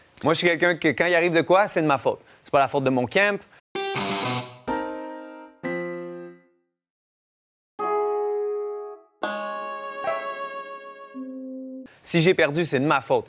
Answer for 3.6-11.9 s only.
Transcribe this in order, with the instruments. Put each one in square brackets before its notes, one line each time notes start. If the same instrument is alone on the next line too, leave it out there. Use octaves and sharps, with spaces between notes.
[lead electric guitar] G4
C2 G2
G2
B2
[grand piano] C4 D#4 A#4 A5
F3 C4 B6
[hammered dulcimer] E4 F#4 G#4
[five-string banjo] G#3 [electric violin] C#5
[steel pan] E5 G5
[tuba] C4